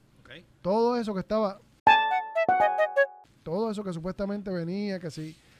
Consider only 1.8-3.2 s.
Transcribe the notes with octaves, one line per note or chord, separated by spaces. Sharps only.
G#5 A5
F#5
E5
F#5
D#5 G#5
D#5
C#5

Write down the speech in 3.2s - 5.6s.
todo eso que supuestamente venía, que si